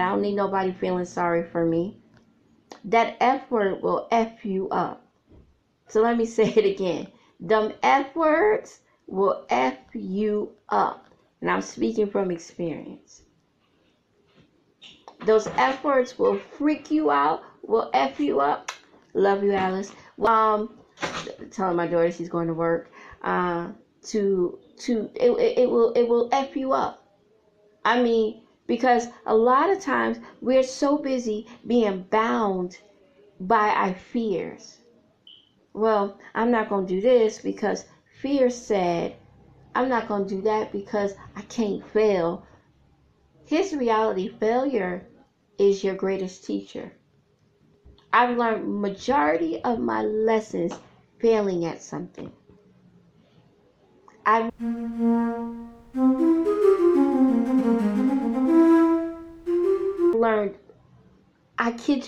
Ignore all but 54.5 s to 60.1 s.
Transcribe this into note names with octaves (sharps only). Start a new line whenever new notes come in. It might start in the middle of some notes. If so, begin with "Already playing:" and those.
A#3
A#3
A#3
C4
E4
G#4
G4
F4
C#4
C4
A#3
C4
G#3
A#3
G#3
C4
C#4
A#3
C4
E4
F4
G4
G4
F4